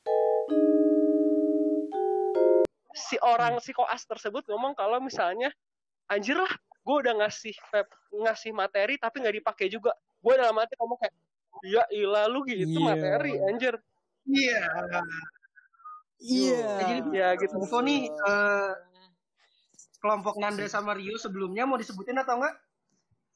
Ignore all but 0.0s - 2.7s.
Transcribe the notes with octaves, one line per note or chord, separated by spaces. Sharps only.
A4 B4 D#5 G5 G#5
D4 D#4 G#4 D#5
F#4 G#4 G5
F4 F#4 G#4 C5 D#5 A#5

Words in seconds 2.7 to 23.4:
si orang si koas tersebut ngomong kalau misalnya anjir lah gue udah ngasih pep- ngasih materi tapi nggak dipakai juga gue dalam hati ngomong kayak ya ilah lu gitu Iya. materi anjir Iya. Iya. Jadi ya gitu info nih eh, kelompok Nanda sama Rio sebelumnya mau disebutin atau enggak?